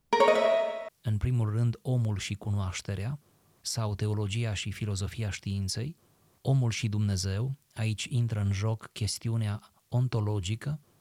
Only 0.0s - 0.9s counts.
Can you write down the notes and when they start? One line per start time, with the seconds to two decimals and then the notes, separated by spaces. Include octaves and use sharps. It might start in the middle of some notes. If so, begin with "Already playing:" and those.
0.13 A#4
0.20 C#5
0.28 D#5
0.35 E5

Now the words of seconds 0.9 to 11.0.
În primul rând, omul și cunoașterea, sau teologia și filozofia științei, omul și Dumnezeu, aici intră în joc chestiunea ontologică,